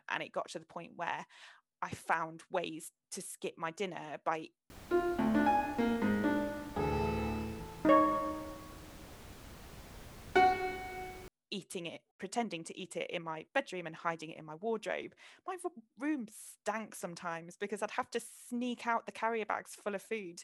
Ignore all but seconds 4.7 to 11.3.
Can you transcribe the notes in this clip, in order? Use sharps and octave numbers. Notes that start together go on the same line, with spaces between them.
F4
D2
D4
G#5
A#3
G#2
D4
D2 A2 E3 G#4 A4
D#4 C#5
F#4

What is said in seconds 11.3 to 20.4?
eating it, pretending to eat it in my bedroom and hiding it in my wardrobe. My room stank sometimes because I'd have to sneak out the carrier bags full of food